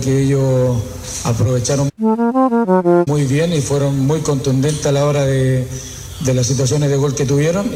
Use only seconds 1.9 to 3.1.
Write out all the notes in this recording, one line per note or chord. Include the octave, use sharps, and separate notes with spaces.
A3
A#3
C4
A#3
F#3
F3